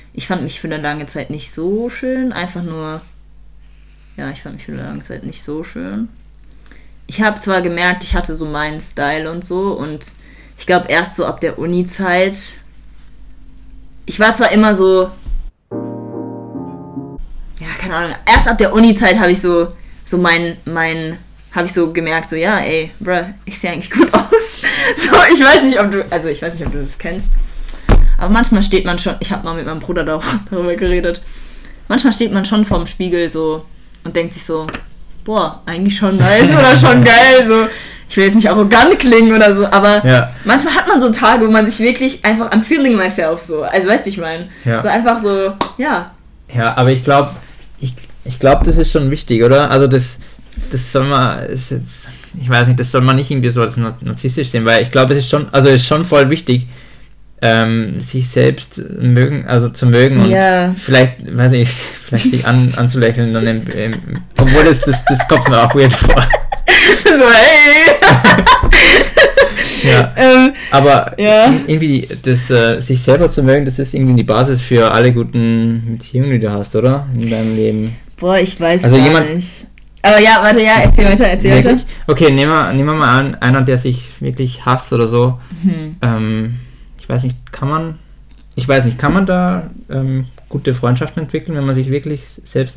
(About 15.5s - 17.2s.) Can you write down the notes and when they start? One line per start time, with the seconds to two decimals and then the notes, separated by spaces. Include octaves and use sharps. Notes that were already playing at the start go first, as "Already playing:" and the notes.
15.71 A#2 G3 C4 D#4
16.12 A#2 G3 C4 D#4
16.54 F2 C#3 F3
16.96 C#3 F3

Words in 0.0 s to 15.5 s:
ich fand mich für eine lange Zeit nicht so schön, einfach nur, ja, ich fand mich für eine lange Zeit nicht so schön. Ich habe zwar gemerkt, ich hatte so meinen Style und so, und ich glaube, erst so ab der Uni-Zeit, ich war zwar immer so,